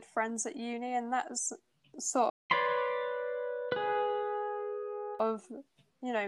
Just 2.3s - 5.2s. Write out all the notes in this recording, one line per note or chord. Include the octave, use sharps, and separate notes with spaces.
B4 C#5 D5 B5 C6
G#4 B4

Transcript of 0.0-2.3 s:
friends at uni, and that's sort